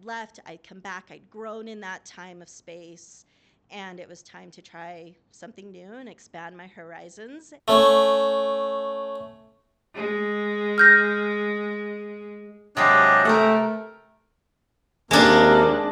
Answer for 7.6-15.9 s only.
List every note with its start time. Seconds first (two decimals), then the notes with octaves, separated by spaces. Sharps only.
7.68 A3 C#4
9.95 G#3
10.78 F6 G6 A#6
12.77 C3 F#3 G#3 D4 G4 D#5
13.25 A3 A#4 F#5 G5
15.11 D#2 C3 G#3 A#3 D4